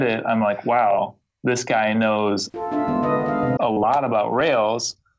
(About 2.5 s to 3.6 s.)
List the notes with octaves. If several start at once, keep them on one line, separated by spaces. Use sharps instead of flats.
F4 A4
D4 F4 E5
D#3 G#3 B3
D3 B4 D#5
D#5 F5
C3 C4